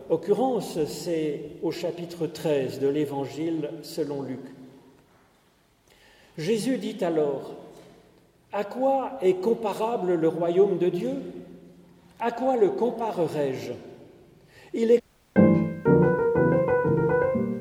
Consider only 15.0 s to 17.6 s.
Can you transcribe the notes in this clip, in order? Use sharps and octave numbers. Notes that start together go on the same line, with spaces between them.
G#1 G2 E3 A3 C5
F2 D3 F#3 B3 A#4
B4
A#4
E2 C#3 F#3 B3 B4
C5
B4
C#2 C#3 E3 A#4
A#4
B4
C5
B2 G3 A#3